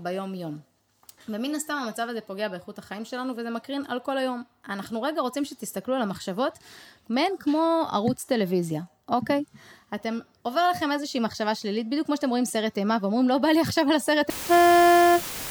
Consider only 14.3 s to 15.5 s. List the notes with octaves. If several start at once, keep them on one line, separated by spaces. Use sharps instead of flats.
F4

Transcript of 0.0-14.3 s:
ביום-יום. ומן הסתם המצב הזה פוגע באיכות החיים שלנו וזה מקרין על כל היום. אנחנו רגע רוצים שתסתכלו על המחשבות, מעין כמו ערוץ טלוויזיה, אוקיי? אתם, עובר לכם איזושהי מחשבה שלילית, בדיוק כמו שאתם רואים סרט אימה ואומרים לא בא לי עכשיו על הסרט